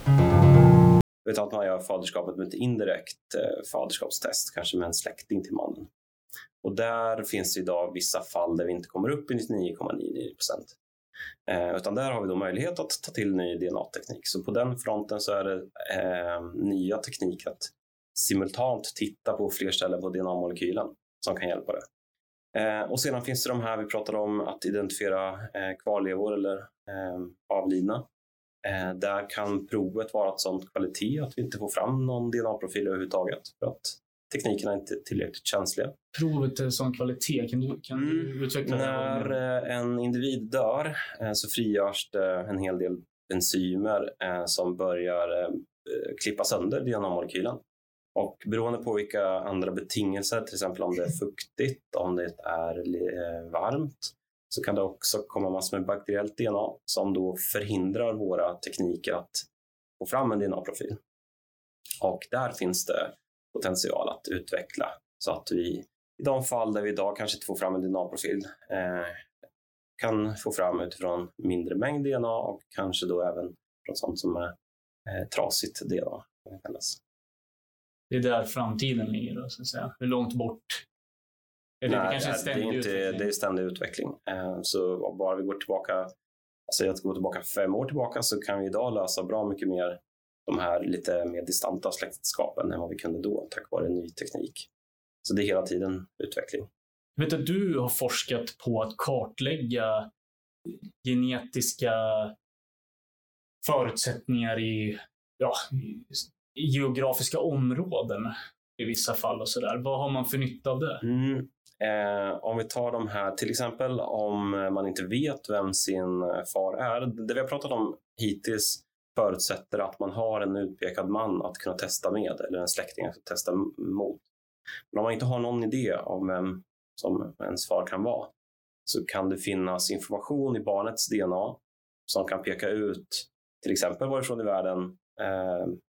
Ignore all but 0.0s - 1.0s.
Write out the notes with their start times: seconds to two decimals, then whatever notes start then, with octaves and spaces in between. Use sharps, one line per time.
0.06 C#3
0.18 F2
0.30 G2
0.42 F2
0.54 A#2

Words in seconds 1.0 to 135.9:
Utan att man gör faderskapet med ett indirekt eh, faderskapstest, kanske med en släkting till mannen. Och där finns det idag vissa fall där vi inte kommer upp i 99,99 procent. Eh, utan där har vi då möjlighet att ta till ny DNA-teknik. Så på den fronten så är det eh, nya tekniker att simultant titta på fler ställen på DNA-molekylen som kan hjälpa det. Eh, och sedan finns det de här vi pratade om, att identifiera eh, kvarlevor eller eh, avlidna. Eh, där kan provet vara ett sådant kvalitet att vi inte får fram någon DNA-profil överhuvudtaget för att teknikerna är inte tillräckligt känsliga. Provet är sån kvalitet, kan du, kan du mm. utveckla det? När eh, en individ dör eh, så frigörs det en hel del enzymer eh, som börjar klippa sönder DNA-molekylen. Och beroende på vilka andra betingelser, till exempel om det är fuktigt, om det är eh, varmt, så kan det också komma massor med bakteriellt DNA som då förhindrar våra tekniker att få fram en DNA-profil. Och där finns det potential att utveckla så att vi i de fall där vi idag kanske inte får fram en DNA-profil eh, kan få fram utifrån mindre mängd DNA och kanske då även från sånt som är eh, trasigt DNA. Det är där framtiden ligger, då, så att säga. Hur långt bort? Det, Nej, kanske det, är inte, utveckling? det är ständig utveckling. Eh, så bara vi går tillbaka, alltså att gå tillbaka fem år tillbaka så kan vi idag lösa bra mycket mer de här lite mer distanta släktskapen än vad vi kunde då tack vare ny teknik. Så det är hela tiden utveckling. Jag vet att du har forskat på att kartlägga genetiska förutsättningar i ja, geografiska områden i vissa fall och sådär. Vad har man för nytta av det? Mm. Eh, om vi tar de här, till exempel om man inte vet vem sin far är. Det vi har pratat om hittills förutsätter att man har en utpekad man att kunna testa med eller en släkting att testa mot. Men om man inte har någon idé om vem som ens far kan vara så kan det finnas information i barnets DNA som kan peka ut till exempel varifrån i världen eh,